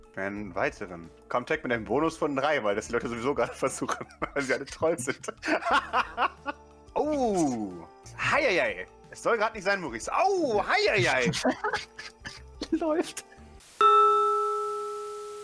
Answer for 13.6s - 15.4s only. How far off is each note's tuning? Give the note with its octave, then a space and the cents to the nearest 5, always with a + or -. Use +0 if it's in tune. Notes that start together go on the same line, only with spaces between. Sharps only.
G#4 +0 E6 +0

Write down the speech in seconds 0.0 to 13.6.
Einen weiteren. Komm, tag mit einem Bonus von drei, weil das die Leute sowieso gerade versuchen, weil sie alle Trolls sind. oh! Heieiei! Es soll gerade nicht sein, Maurice. Au! Heieiei! Läuft.